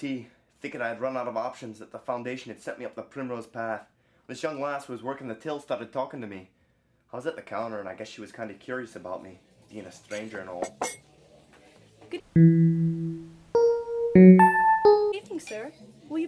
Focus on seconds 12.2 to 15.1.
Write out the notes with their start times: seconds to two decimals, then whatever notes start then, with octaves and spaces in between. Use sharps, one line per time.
12.36 E3
13.55 A#4
14.15 F#3
14.39 A5
14.85 G#4